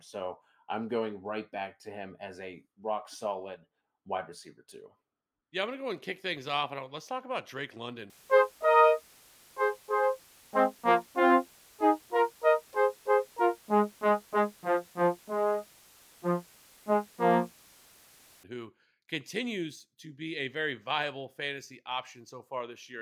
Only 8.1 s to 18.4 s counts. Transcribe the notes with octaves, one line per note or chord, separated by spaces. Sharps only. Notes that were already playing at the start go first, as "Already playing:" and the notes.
G#4 C5
A#4 D#5
G#4 C5
G#4 C5
G#3 C4
F3 A#3
C4 F4
D#4 G#4
F4 A#4
A#4 D#5
G#4 C5
G#4 C5
F4 A#4
G#3
G#3
G#3
F3
F3
G#3
F3
G#3
F3 A#3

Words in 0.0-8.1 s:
So I'm going right back to him as a rock solid wide receiver too. Yeah, I'm going to go and kick things off, and let's talk about Drake London,